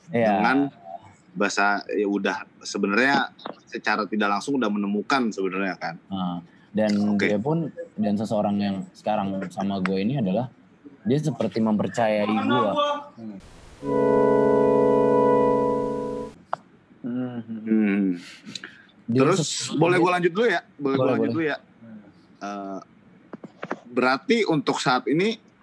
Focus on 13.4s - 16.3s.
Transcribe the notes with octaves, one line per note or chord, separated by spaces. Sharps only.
C#3 G#3 A3 B4